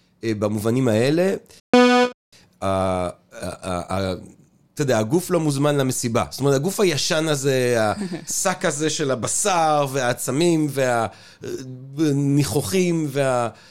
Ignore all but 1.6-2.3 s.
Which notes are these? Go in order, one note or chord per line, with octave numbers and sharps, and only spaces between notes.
B3